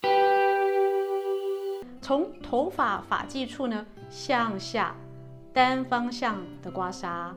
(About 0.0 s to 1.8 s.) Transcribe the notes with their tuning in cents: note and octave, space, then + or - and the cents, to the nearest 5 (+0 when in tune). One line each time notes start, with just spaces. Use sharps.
G4 +0 B4 +0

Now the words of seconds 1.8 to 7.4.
从头发发际处呢向下单方向的刮痧。